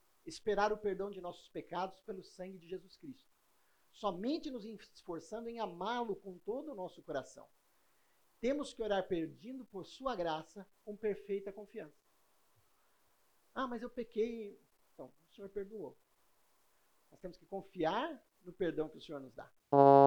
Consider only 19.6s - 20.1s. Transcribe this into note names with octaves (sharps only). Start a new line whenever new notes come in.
C#3